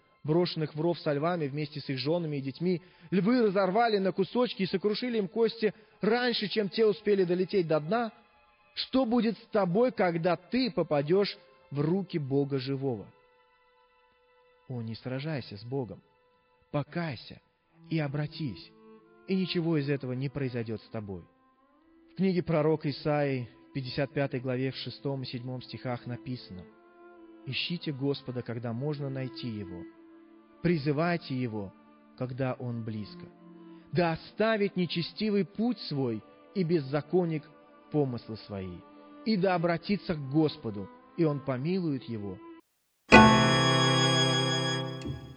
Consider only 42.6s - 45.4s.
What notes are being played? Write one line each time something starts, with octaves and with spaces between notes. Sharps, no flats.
C3 E3 A3 F#4 B4 D5 G#6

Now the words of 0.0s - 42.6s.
брошенных в ров со львами вместе с их женами и детьми, львы разорвали на кусочки и сокрушили им кости раньше, чем те успели долететь до дна, что будет с тобой, когда ты попадешь в руки Бога живого? О, не сражайся с Богом, покайся и обратись, и ничего из этого не произойдет с тобой. В книге пророка Исаии, 55 главе, в 6 и 7 стихах написано– Ищите Господа, когда можно найти Его. Призывайте Его, когда Он близко. Да оставит нечестивый путь свой и беззаконник помыслы свои. И да обратится к Господу, и Он помилует его,